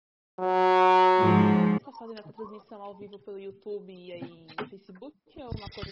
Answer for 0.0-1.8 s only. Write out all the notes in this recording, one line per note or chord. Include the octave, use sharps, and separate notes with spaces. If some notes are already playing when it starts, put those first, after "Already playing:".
F#3
G#2 F3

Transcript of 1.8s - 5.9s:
Tá fazendo essa transmissão ao vivo pelo YouTube e aí no Facebook ou uma coisa